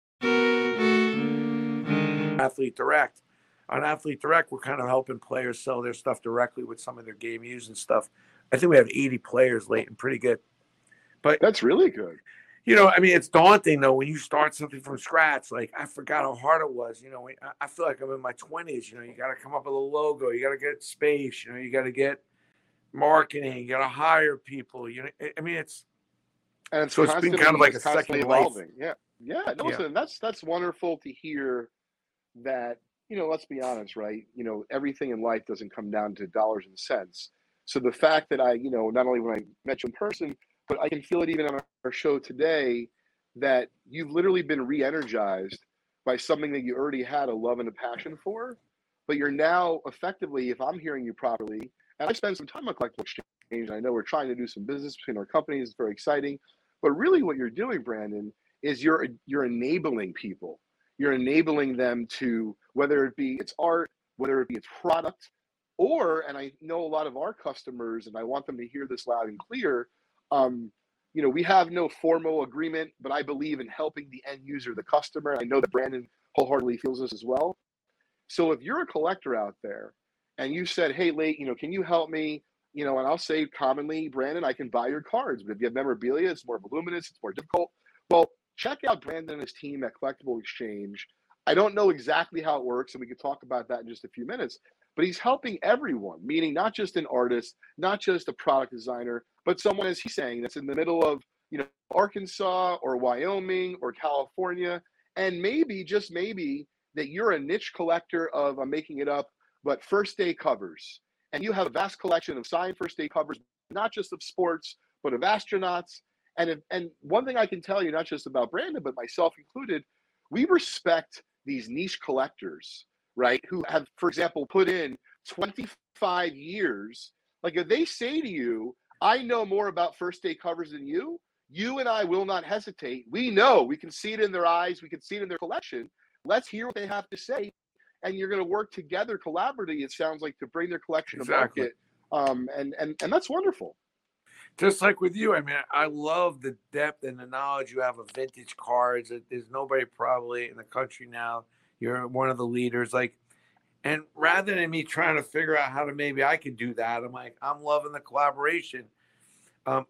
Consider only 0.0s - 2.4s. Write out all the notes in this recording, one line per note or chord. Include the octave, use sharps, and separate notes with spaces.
B3 F#4 A#4
A3 F#4 A4
D3 A#3
D3 D#3 G#3